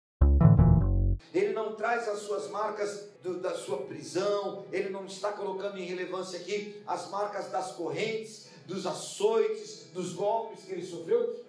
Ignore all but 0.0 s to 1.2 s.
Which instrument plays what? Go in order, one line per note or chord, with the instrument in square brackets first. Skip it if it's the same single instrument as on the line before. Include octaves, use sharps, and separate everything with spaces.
[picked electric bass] C#2
A2 D3 E3
E1 D2 A#2 E3
F#1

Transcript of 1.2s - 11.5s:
Ele não traz as suas marcas do, da sua prisão, ele não está colocando em relevância aqui as marcas das correntes, dos açoites, dos golpes que ele sofreu.